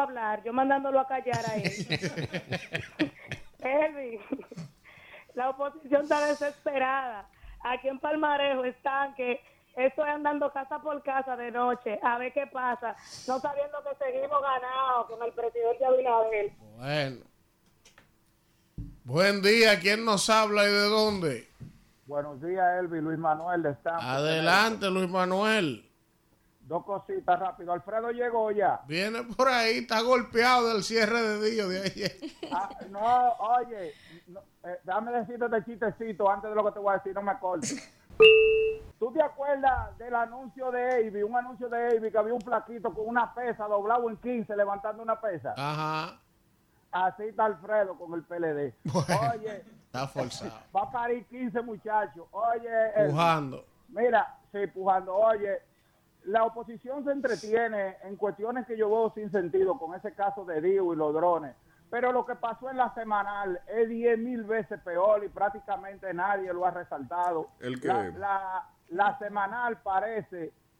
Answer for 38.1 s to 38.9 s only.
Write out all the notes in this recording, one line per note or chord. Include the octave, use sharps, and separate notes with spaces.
A4 E7 F7